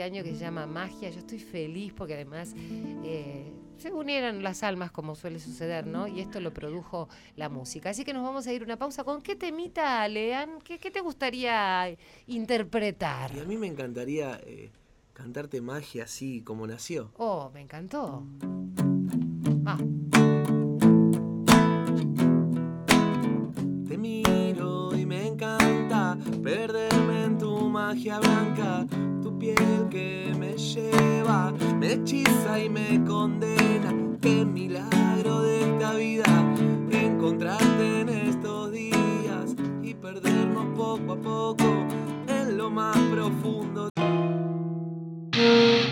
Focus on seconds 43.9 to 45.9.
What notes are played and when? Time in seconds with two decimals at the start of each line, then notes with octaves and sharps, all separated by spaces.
43.97 E3 F4 D#5
45.33 C#2 C3 A#3